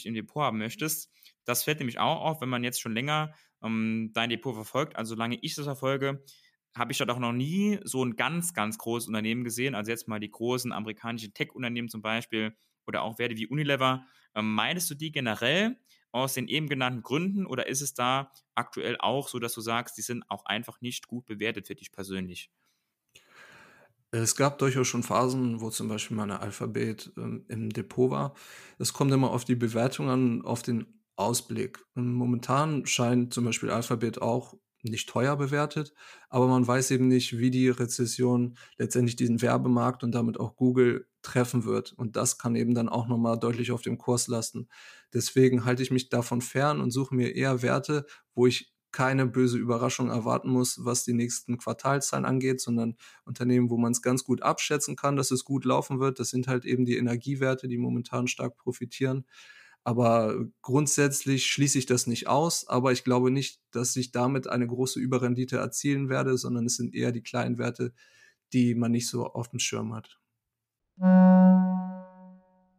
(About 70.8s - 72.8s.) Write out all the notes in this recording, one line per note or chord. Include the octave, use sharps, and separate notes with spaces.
F#3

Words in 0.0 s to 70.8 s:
im Depot haben möchtest. Das fällt nämlich auch auf, wenn man jetzt schon länger ähm, dein Depot verfolgt. Also solange ich das verfolge, habe ich dort auch noch nie so ein ganz, ganz großes Unternehmen gesehen. Also jetzt mal die großen amerikanischen Tech-Unternehmen zum Beispiel oder auch Werte wie Unilever. Ähm, meidest du die generell aus den eben genannten Gründen oder ist es da aktuell auch so, dass du sagst, die sind auch einfach nicht gut bewertet für dich persönlich? Es gab durchaus schon Phasen, wo zum Beispiel meine Alphabet ähm, im Depot war. Es kommt immer auf die Bewertung an, auf den Ausblick. Momentan scheint zum Beispiel Alphabet auch nicht teuer bewertet, aber man weiß eben nicht, wie die Rezession letztendlich diesen Werbemarkt und damit auch Google treffen wird. Und das kann eben dann auch nochmal deutlich auf dem Kurs lasten. Deswegen halte ich mich davon fern und suche mir eher Werte, wo ich keine böse Überraschung erwarten muss, was die nächsten Quartalzahlen angeht, sondern Unternehmen, wo man es ganz gut abschätzen kann, dass es gut laufen wird. Das sind halt eben die Energiewerte, die momentan stark profitieren. Aber grundsätzlich schließe ich das nicht aus, aber ich glaube nicht, dass ich damit eine große Überrendite erzielen werde, sondern es sind eher die kleinen Werte, die man nicht so auf dem Schirm hat.